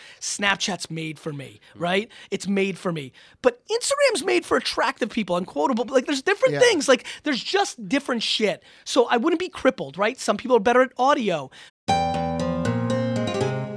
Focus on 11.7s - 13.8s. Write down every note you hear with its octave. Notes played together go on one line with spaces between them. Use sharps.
E2 G5
E2
F3
A#2
C4
G#3
F4
G4
C3 G#4